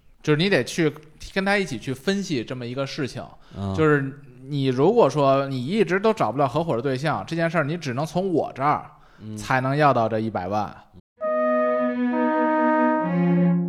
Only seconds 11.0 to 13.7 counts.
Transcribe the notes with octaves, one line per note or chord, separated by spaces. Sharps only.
B3 D#5
D#4
F3 C#4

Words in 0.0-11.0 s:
就是你得去跟他一起去分析这么一个事情，嗯就是你如果说你一直都找不到合伙的对象，这件事儿你只能从我这儿才能要到这一百万，